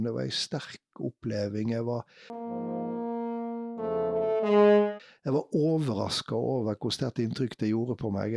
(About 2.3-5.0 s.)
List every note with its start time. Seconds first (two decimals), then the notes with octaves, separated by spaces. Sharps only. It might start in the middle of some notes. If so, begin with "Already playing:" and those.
Already playing: A#3
2.45 G#2 F3
3.77 E2 C#3 F3 A3
4.11 A3
4.43 G#3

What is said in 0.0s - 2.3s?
Det var en sterk oppleving. Jeg var,